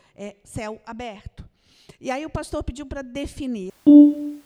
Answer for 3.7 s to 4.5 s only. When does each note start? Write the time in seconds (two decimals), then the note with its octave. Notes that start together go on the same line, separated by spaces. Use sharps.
3.87 D4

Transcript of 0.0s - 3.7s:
É céu aberto. E aí o pastor pediu para definir.